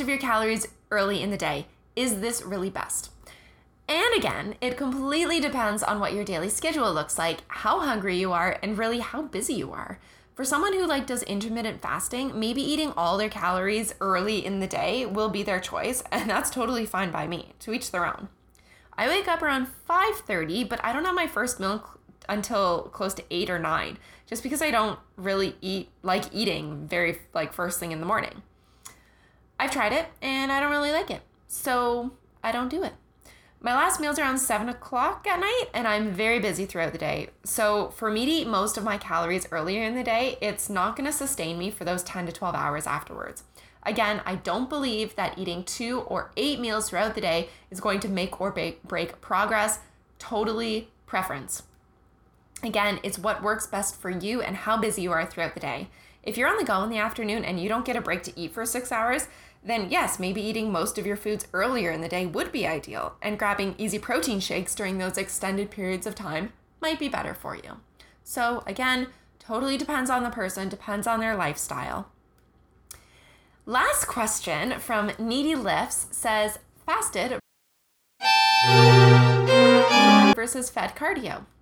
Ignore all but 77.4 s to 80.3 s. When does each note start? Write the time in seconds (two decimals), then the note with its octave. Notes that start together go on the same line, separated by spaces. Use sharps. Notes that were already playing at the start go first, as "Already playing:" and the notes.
78.21 G5 A5
78.61 B2 G4 A#4
79.47 B3 A#4 C5
79.89 G#3 C#4 G4 D5 G#5